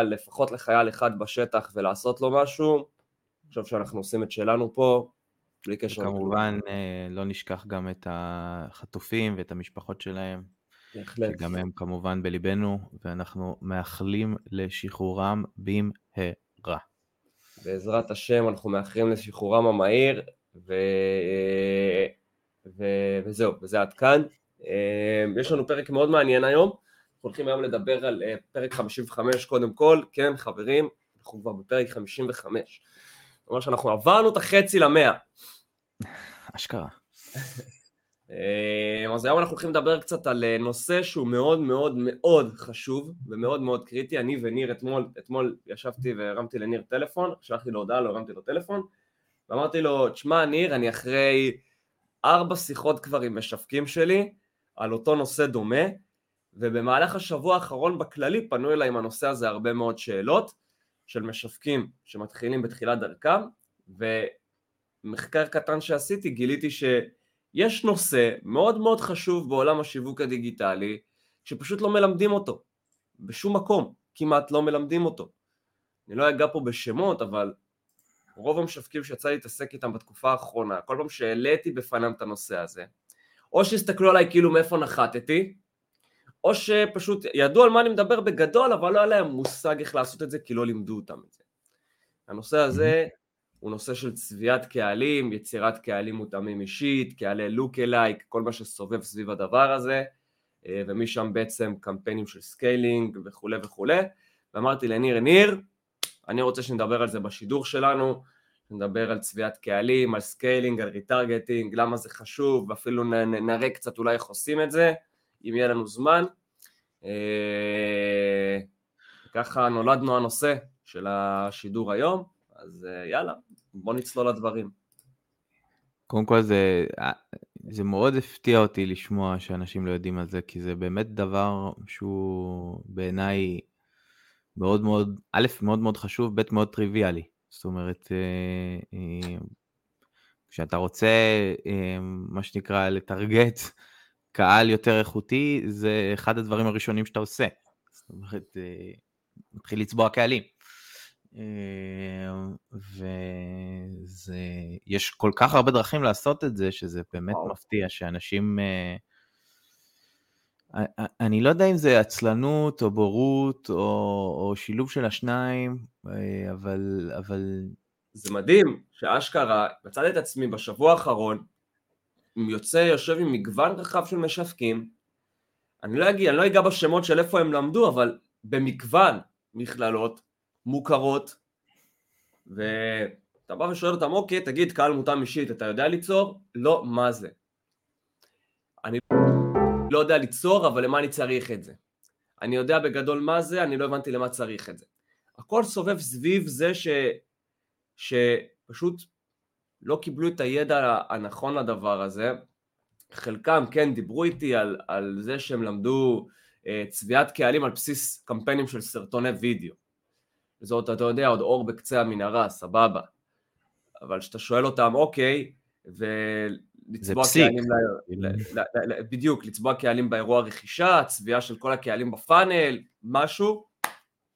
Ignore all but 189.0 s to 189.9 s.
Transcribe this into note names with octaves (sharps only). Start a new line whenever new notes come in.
C3 F3 G#3 C#4 A4 B4
C#2 G4 A4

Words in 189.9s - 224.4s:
לא יודע ליצור, אבל למה אני צריך את זה? אני יודע בגדול מה זה, אני לא הבנתי למה צריך את זה. הכל סובב סביב זה ש... שפשוט לא קיבלו את הידע הנכון לדבר הזה. חלקם כן דיברו איתי על, על זה שהם למדו אה, צביעת קהלים על בסיס קמפיינים של סרטוני וידאו. זאת, אתה יודע, עוד אור בקצה המנהרה, סבבה. אבל כשאתה שואל אותם, אוקיי, ולצבוע. קהלים, ל... ל... ל... ל... ל... בדיוק, לצבוע קהלים באירוע רכישה, צביעה של כל הקהלים בפאנל, משהו,